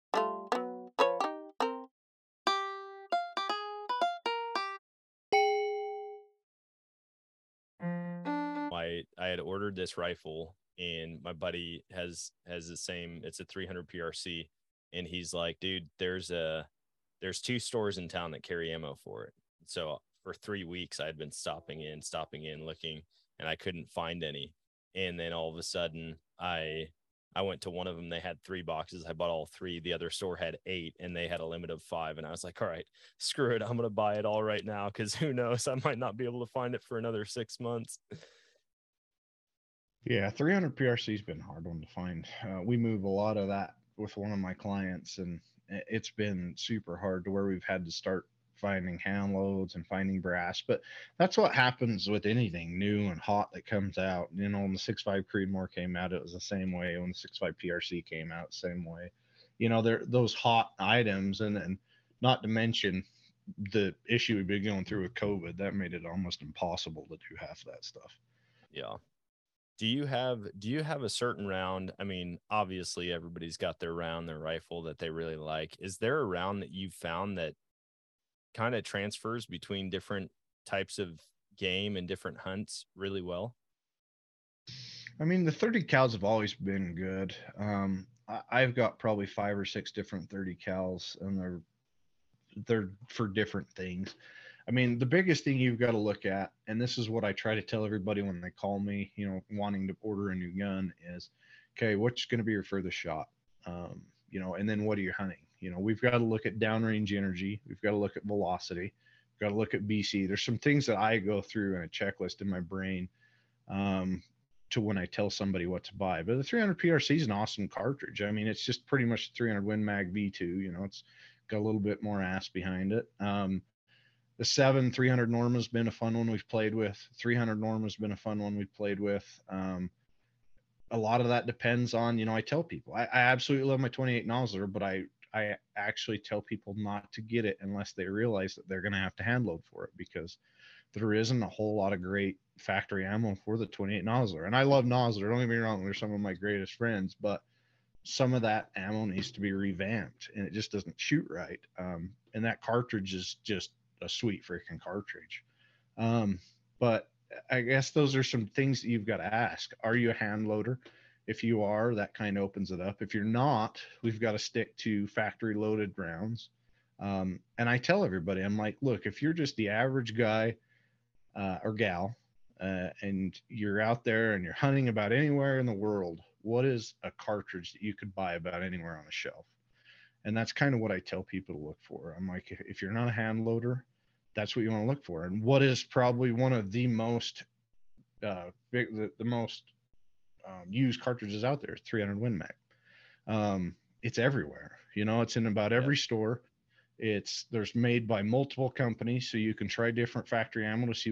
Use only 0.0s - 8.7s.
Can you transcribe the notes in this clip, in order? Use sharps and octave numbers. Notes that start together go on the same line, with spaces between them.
G3 A3 F4
F#3 B3
F3 B4 C#5
D#4 G4
C4 A#4
G4
F5
G4
G#4
B4
F5
A#4
G4
G#4 G5 C#7
F3
D4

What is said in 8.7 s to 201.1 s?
I, I had ordered this rifle and my buddy has, has the same, it's a 300 PRC. And he's like, dude, there's a, there's two stores in town that carry ammo for it. So for three weeks, I had been stopping in, stopping in, looking, and I couldn't find any. And then all of a sudden i i went to one of them. They had three boxes. I bought all three. The other store had eight and they had a limit of five. And i was like all right screw it. I'm gonna buy it all right now because who knows? I might not be able to find it for another six months. Yeah 300 prc has been hard one to find. Uh, we move a lot of that with one of my clients and it's been super hard to where we've had to start finding hand loads and finding brass. But that's what happens with anything new and hot that comes out. You know, when the 6.5 Creedmoor came out, it was the same way. When the 6.5 PRC came out, same way. You know, they're those hot items, and then not to mention the issue we've been going through with COVID, that made it almost impossible to do half that stuff. Yeah. Do you have do you have a certain round? I mean, obviously everybody's got their round, their rifle that they really like. Is there a round that you found that kind of transfers between different types of game and different hunts really well? I mean, the 30 cals have always been good. Um, I, have got probably five or six different 30 cals, and they're they're for different things. I mean, the biggest thing you've got to look at, and this is what I try to tell everybody when they call me, you know, wanting to order a new gun, is okay, what's going to be your furthest shot? Um, you know, and then what are you hunting? You know, we've got to look at downrange energy. We've got to look at velocity. We've got to look at BC. There's some things that I go through in a checklist in my brain um, to when I tell somebody what to buy. But the 300 PRC is an awesome cartridge. I mean, it's just pretty much 300 Win Mag V2. You know, it's got a little bit more ass behind it. Um, the seven 300 Norma's been a fun one we've played with. 300 Norma's been a fun one we've played with. Um, a lot of that depends on, you know, I tell people I, I absolutely love my 28 Nosler, but I I actually tell people not to get it unless they realize that they're going to have to hand load for it because there isn't a whole lot of great factory ammo for the 28 Nosler. And I love Nosler. Don't get me wrong; they're some of my greatest friends, but some of that ammo needs to be revamped, and it just doesn't shoot right. Um, and that cartridge is just a sweet freaking cartridge. Um, but I guess those are some things that you've got to ask. Are you a hand loader? If you are, that kind of opens it up. If you're not, we've got to stick to factory loaded rounds. Um, and I tell everybody, I'm like, look, if you're just the average guy uh, or gal, uh, and you're out there and you're hunting about anywhere in the world, what is a cartridge that you could buy about anywhere on a shelf? And that's kind of what I tell people to look for. I'm like, if you're not a hand loader, that's what you want to look for. And what is probably one of the most uh, big, the, the most um, used cartridges out there 300 Win Mag. Um, it's everywhere. You know, it's in about every store. It's there's made by multiple companies, so you can try different factory ammo to see